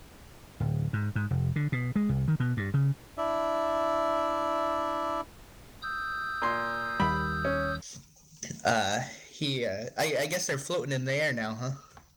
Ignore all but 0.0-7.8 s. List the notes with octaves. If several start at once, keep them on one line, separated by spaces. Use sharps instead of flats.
D1
G#2
G#2
F1
D3
B2
G#3
C2
D#3
B2
G2
C#3
D4 E4 D5 E5
D#6 E6 G6
A#2 C6
D#2 G3 B5
C#4